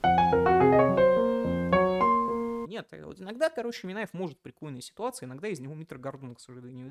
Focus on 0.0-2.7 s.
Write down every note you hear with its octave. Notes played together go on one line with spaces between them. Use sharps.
F2 F#5
G#5
F2 A#4
F#4
C3 G#4
D#5
C#5
F#3
C5
A#3
F2
F#3 C#5
A#3 C6
A#3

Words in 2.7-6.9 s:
Нет, вот иногда, короче, Минаев может прикольные ситуации, иногда из него Митр Гордон, к сожалению,